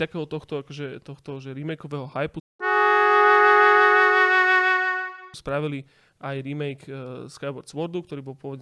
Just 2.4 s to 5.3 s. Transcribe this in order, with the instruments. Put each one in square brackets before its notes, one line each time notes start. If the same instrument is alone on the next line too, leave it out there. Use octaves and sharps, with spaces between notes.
[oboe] F#4 [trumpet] G#4